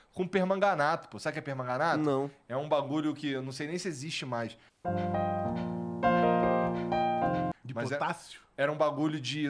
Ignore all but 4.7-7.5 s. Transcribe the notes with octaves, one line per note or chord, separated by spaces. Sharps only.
G2 F3 C5 F5
D#5 G5
A#2 F3
A#2 F3 C5 F5
A#4 D#5
G4 C5
A#2 F3
D#5 G5
F2 C3 D#3 C5 F5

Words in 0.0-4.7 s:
com permanganato, pô. Sabe o que é permanganato? Não. É um bagulho que eu não sei nem se existe mais.